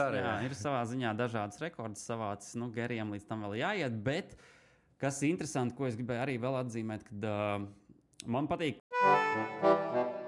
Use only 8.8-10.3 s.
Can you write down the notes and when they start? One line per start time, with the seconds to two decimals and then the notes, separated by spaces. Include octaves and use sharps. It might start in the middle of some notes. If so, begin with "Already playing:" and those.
8.92 B4
9.02 D3 G3
9.12 A4
9.32 A2
9.62 E3 G3
9.91 B2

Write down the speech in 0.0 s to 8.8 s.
dara, jā, jā. ir savā ziņā dažādas rekords savācis. Nu, Gerijam līdz tam vēl jāiet. Bet kas ir interesanti, ko es gribēju arī vēl atzīmēt, kad uh, man patīk,